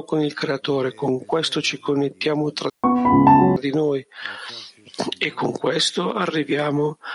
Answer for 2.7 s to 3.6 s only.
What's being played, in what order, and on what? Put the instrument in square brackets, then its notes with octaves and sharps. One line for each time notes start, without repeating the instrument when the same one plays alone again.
[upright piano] B3 C#6
B5
C#2
A5
F#3